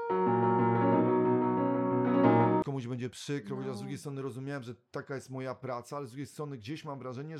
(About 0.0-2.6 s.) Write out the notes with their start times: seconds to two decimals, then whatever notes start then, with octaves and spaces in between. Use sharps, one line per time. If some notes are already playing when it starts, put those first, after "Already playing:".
Already playing: A#4
0.10 F#3
0.26 A#2
0.43 F#3
0.59 A#2
0.75 F#3
0.81 C#4
0.91 B2 D#4
1.08 F#3
1.25 B2
1.42 F#3
1.57 B2 C#4
1.74 F#3
1.91 B2
2.05 F#3 B3
2.14 C#4
2.23 A#2 D#4
2.40 F#3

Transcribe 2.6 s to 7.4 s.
komuś będzie przykro, chociaż z No. drugiej strony rozumiałem, że taka jest moja praca, ale z drugiej strony gdzieś mam wrażenie,